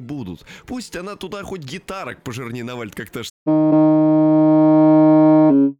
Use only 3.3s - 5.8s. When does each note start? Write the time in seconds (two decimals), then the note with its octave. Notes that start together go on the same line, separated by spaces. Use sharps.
3.47 D#3
3.72 D#3
5.50 C#3